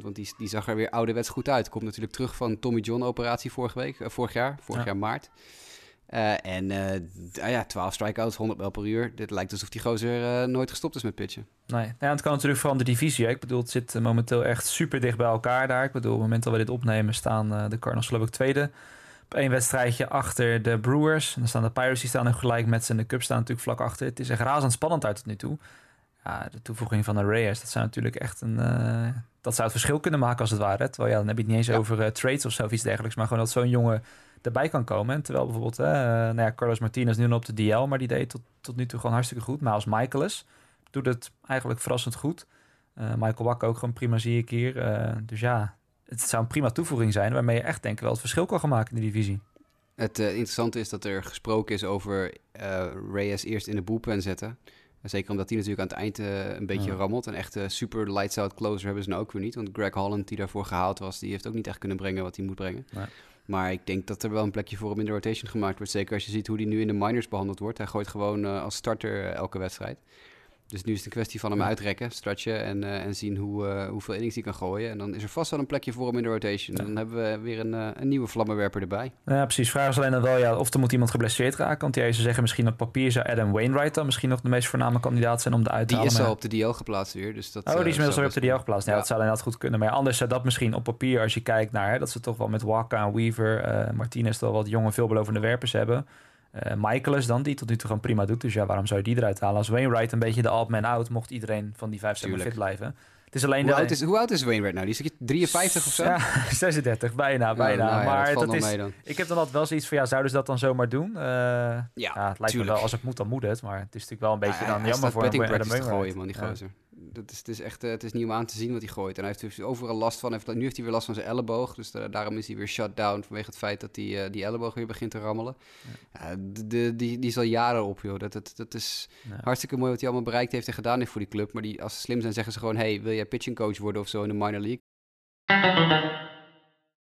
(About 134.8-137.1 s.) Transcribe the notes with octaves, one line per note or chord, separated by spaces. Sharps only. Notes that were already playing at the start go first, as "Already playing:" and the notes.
G3
F#3
E3
D#3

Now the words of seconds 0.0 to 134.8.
Want die, die zag er weer ouderwets goed uit. Komt natuurlijk terug van Tommy John-operatie vorige week, uh, vorig jaar, vorig ja. jaar maart. Uh, en uh, ja, 12 strikeouts, 100 mijl per uur. Dit lijkt alsof die gozer uh, nooit gestopt is met pitchen. Nee, nou ja, het kan natuurlijk vooral de divisie. Hè? Ik bedoel, het zit momenteel echt super dicht bij elkaar daar. Ik bedoel, op het moment dat we dit opnemen staan de Cardinals geloof ik tweede. Op één wedstrijdje achter de Brewers. En dan staan de Pirates, die staan nog gelijk met ze. En de Cubs staan natuurlijk vlak achter. Het is echt razend spannend uit tot nu toe. Ja, de toevoeging van de Reyes, dat zou natuurlijk echt een... dat zou het verschil kunnen maken als het ware. Terwijl ja, dan heb je het niet eens ja. over trades of zo of iets dergelijks. Maar gewoon dat zo'n jongen erbij kan komen. terwijl bijvoorbeeld, uh, nou ja, Carlos Martinez nu nog op de DL, maar die deed tot, tot nu toe gewoon hartstikke goed. Maar als Michaelis doet het eigenlijk verrassend goed. Uh, Michael Wack ook gewoon prima, zie ik hier. Uh, dus ja, het zou een prima toevoeging zijn waarmee je echt denk ik wel het verschil kan gaan maken in de divisie. Het interessante is dat er gesproken is over Reyes eerst in de boelpen zetten. Zeker omdat hij natuurlijk aan het eind een beetje ja. rammelt. Een echte super lights out closer hebben ze nou ook weer niet. Want Greg Holland, die daarvoor gehaald was, die heeft ook niet echt kunnen brengen wat hij moet brengen. Nee. Maar ik denk dat er wel een plekje voor hem in de rotation gemaakt wordt. Zeker als je ziet hoe hij nu in de minors behandeld wordt. Hij gooit gewoon uh, als starter uh, elke wedstrijd. Dus nu is het een kwestie van hem uitrekken, stretchen en, uh, en zien hoe, uh, hoeveel innings hij kan gooien. En dan is er vast wel een plekje voor hem in de rotation. Ja. Dan hebben we weer een, uh, een nieuwe vlammenwerper erbij. Ja, precies. Vraag is alleen dan wel ja, of er moet iemand geblesseerd raken. Want jij zou zeggen, misschien op papier zou Adam Wainwright dan misschien nog de meest voorname kandidaat zijn om de uit te Die halen. is al op de DL geplaatst weer. Dus dat, oh, die is inmiddels al op de DL geplaatst. Ja, ja, dat zou dat goed kunnen. Maar anders zou dat misschien op papier, als je kijkt naar hè, dat ze toch wel met Waka en Weaver, Martinez wel wat jonge, veelbelovende werpers hebben. Uh, Michaelis dan, die tot nu toe gewoon prima doet. Dus ja, waarom zou je die eruit halen? Als Wainwright een beetje de alt-man out, mocht iedereen van die vijf stemmen fit blijven. Het is alleen hoe, de... oud is, hoe oud is Wainwright nou? Die is 53 of zo? Ja, 36, bijna, bijna. nou ja, maar dat dat is, dan. ik heb dan altijd wel zoiets van, ja, zouden ze dat dan zomaar doen? Uh, ja, ja, het lijkt tuurlijk. me wel, als het moet, dan moet het. Maar het is natuurlijk wel een beetje Ja, dan jammer voor te Wainwright. gooien, man, die Ja. gozer. Dat is, het, is echt, eh, het is niet om aan te zien wat hij gooit. En hij heeft dus overal last van. Heeft, nu heeft hij weer last van zijn elleboog. Dus da- daarom is hij weer shut down vanwege het feit dat hij, eh, die elleboog weer begint te rammelen. Ja, de, de- die, die is al jaren op, joh. Dat, dat, dat is Ja. hartstikke mooi wat hij allemaal bereikt heeft en gedaan heeft voor die club. Maar die, als ze slim zijn, zeggen ze gewoon... hey, wil jij pitching coach worden of zo in de minor league?